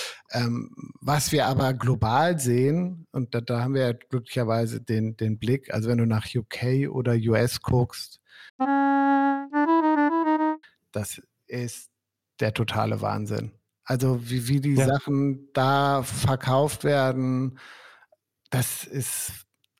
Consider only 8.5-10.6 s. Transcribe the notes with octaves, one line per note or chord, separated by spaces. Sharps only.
C4
C#4
D4
E4
D#4
D4
E4
D#4
D#4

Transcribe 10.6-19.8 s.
das ist der totale Wahnsinn. Also wie, wie die ja. Sachen da verkauft werden, das ist